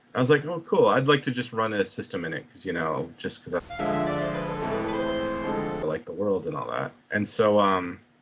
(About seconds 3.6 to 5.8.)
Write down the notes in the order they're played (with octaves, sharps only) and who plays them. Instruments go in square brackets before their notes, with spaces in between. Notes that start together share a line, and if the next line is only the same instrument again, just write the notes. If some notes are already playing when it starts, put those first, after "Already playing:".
[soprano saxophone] F5
[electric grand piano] D3 F3 G#3 [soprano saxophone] E5
[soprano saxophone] E5
D5
C5
B4
A4
[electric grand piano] A2 E3 G#3 C4 E4 [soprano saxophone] A4
[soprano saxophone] B4
A4
B4
C5
[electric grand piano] D3 F3 G#3 C4 [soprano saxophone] A4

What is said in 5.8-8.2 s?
like the world and all that. And so um,